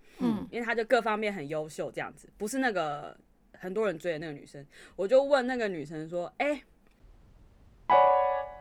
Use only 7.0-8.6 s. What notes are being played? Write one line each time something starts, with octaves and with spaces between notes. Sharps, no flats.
C#5 D5 F#5 G#5 B5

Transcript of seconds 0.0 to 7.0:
嗯，因为她就各方面很优秀这样子，不是那个很多人追的那个女生，我就问那个女生说，哎。